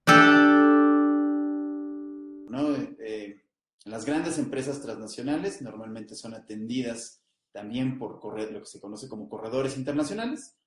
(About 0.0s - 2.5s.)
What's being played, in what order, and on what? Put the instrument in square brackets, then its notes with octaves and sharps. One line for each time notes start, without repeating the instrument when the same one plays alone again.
[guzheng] D4 G4 A4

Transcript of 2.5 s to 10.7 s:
¿no? Las grandes empresas transnacionales normalmente son atendidas también por corred lo que se conoce como corredores internacionales.